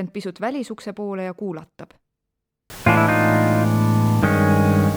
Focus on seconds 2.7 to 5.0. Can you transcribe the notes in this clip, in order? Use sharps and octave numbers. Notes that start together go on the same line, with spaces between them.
A2 E3 G#3 B3 D4 F4
E4
D#4 F4
G2 D#3 G#3 C#4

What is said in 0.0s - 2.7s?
end pisut välisukse poole ja kuulatab.